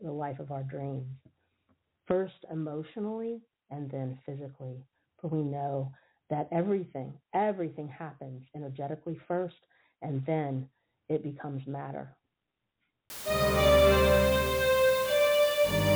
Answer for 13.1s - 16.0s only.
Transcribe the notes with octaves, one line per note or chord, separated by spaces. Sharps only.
D2 C3 G3 D#5
D5
C5
C5
D5
G1 G2 D#3 D5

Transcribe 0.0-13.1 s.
the life of our dreams. First emotionally and then physically. For we know that everything, everything happens energetically first and then it becomes matter.